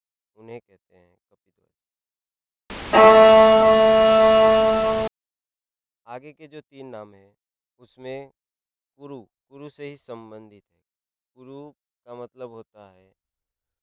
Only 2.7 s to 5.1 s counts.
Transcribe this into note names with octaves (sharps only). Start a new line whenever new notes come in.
A3
A3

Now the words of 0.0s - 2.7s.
उन्हें कहते हैं कपि ध्वज।